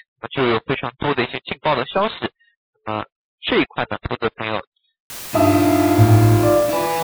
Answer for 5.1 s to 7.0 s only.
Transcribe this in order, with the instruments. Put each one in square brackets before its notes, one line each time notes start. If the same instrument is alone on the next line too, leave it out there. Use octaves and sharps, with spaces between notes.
[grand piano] G2 E5 D#6 [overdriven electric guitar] D#4 F4
[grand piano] A1
D5
[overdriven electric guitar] E4 B4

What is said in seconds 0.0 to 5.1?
就有非常多的一些劲爆的消息。那么这一块呢，投资者朋友，